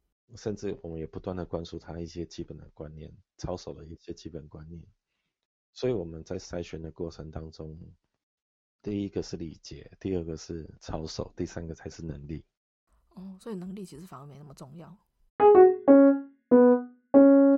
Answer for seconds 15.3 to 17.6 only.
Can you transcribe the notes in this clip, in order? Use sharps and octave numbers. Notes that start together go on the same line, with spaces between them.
G#4
F#4
C#4
B3
C#4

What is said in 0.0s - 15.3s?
甚至我们也不断的灌输他一些基本的观念，操守的一些基本观念。所以我们在筛选的过程当中，第一个是礼节，第二个是操守，第三个才是能力。哦，所以能力其实反而没那么重要。